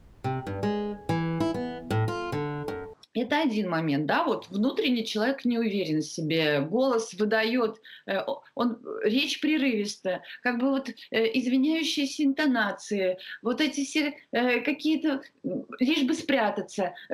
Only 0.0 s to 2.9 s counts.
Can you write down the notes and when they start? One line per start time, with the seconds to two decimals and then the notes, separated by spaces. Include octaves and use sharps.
0.24 C3
0.47 G2
0.63 G#3
1.09 E3
1.40 E4
1.54 B3
1.91 A2
2.08 F4
2.32 D3
2.68 F#2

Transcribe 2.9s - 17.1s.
это один момент, да, вот внутренний человек не уверен в себе, голос выдает, э, он речь прерывистая, как бы вот э, извиняющиеся интонации, вот эти все э, какие-то, лишь бы спрятаться,